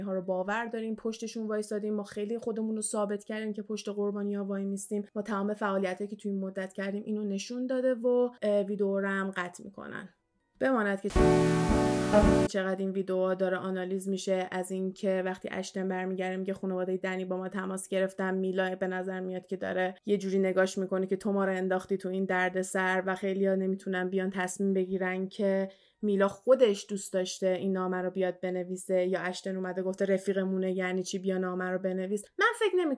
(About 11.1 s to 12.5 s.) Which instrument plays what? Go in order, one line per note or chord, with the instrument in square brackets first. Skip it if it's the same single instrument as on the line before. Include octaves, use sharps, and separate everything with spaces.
[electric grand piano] B2 A3 D4 F#4 [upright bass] E3
[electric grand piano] B2 A3 D4 F#4 [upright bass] F#3
[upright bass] G#3
[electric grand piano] B2 A3 D4 F#4 [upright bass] F#3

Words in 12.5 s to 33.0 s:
چقدر این ویدیو داره آنالیز میشه. از اینکه وقتی اشتن برمیگره میگه خانواده دنی با ما تماس گرفتن. میلا به نظر میاد که داره یه جوری نگاش می‌کنه که تو ما رو انداختی تو این دردسر و خیلیا نمی‌تونن بیان تصمیم بگیرن که میلا خودش دوست داشته این نامه رو بیاد بنویسه یا اشتن اومده گفته رفیقمونه یعنی چی؟ بیا نامه رو بنویس. من فکر نمی